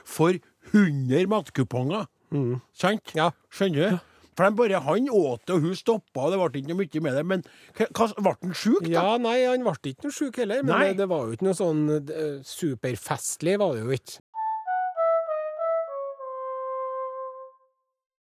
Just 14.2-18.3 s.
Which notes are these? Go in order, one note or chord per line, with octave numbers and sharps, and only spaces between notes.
A5
F#5
E5
D#5
E5
C#5
C5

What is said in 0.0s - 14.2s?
for 100 matkuponger. Sant? Ja. Skjønner du? For de bare, Han åt det, og hun stoppa, og det ble ikke noe mye med det. Men ble han sjuk, da? Ja, nei, han ble ikke noe sjuk heller, men det, det var jo ikke noe sånn superfestlig, var det jo ikke.